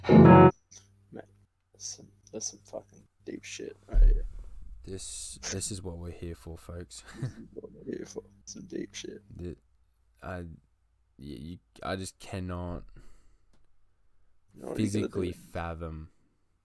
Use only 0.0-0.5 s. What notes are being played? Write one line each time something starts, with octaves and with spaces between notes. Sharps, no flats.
F#2 C#3 E3 G#3
F#3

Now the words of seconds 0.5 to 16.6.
Man, That's some that's some fucking deep shit right here. This this is what we're here for, folks. This is what we're here for. Some deep shit. that I, you, you, I just cannot You know what you gotta physically fathom.